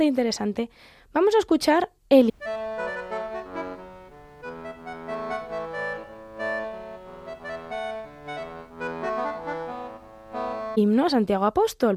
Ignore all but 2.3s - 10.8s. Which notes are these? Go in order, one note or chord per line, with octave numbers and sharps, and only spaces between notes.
D5
A3 E5
F#3 B4
D5
B4
A3 A4
F#4
F#2
E4
F#3
D3
E2 B4
E5
E2
F#5
A3 E5
F#5
E3
E5
A2 D5
A2
A3 D5
F#3
E2
E5
E2
D5
E5
A3 F#5
D3
F#5
E2 E5
E2
B4
A3 F#4
B3
D4
E3
D4
A2 B3
A2
A3 B3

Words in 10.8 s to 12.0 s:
himno a Santiago Apóstol.